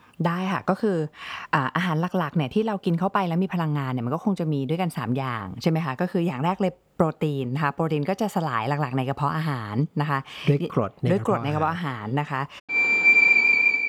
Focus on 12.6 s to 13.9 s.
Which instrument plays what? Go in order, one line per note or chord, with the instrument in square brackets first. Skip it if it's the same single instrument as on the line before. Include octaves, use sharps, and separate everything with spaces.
[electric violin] D7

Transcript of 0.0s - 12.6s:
ได้ค่ะ ก็คือ อ่าอาหารหลักๆเนี่ยที่เรากินเข้าไปแล้วมีพลังงานเนี่ยมันก็คงจะมีด้วยกัน 3 อย่างใช่ไหมคะ ก็คืออย่างแรกเลยโปรตีนนะคะโปรตีนก็จะสลายหลักๆในกระเพาะอาหารนะคะ ด้วยกรดด้วยกรดในกระเพาะอาหารนะคะ